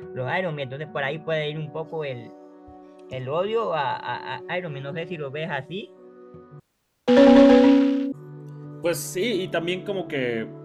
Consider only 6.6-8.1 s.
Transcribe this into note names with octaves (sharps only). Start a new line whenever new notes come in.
B3 B4
C#4 C#5
B3 B4
C#4 C#5
B3 B4
C#4